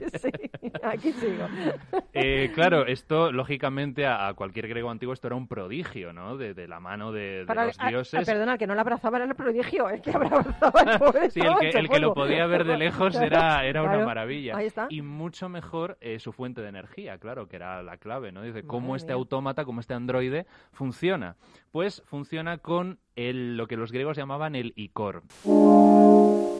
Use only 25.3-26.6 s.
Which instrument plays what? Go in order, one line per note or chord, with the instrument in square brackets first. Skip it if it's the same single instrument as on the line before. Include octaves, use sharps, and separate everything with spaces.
[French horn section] G#3 D4 F4